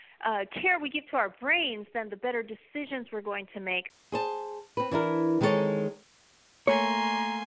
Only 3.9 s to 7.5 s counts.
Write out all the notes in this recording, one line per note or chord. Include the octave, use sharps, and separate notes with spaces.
G#4 C5 A5
C4 B4
E3 D4 E4 A#4
D#3 G#3 C4 C#4 A4 C#5
A3 A#3 C#5 G#5 A#5 C6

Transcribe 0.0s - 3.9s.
uh, care we give to our brains, then the better decisions we're going to make